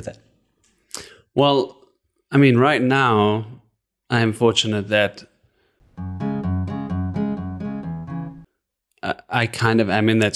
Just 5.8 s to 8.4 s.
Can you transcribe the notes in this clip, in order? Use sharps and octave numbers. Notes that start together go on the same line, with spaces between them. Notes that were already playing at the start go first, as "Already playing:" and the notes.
F#2
C#3 G#3
F#2
C#3 G#3
F#2
C#3 G#3
F#2
C#3 G#3
E2
C#3 E3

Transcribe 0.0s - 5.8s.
with that? Well, I mean, right now, I'm fortunate that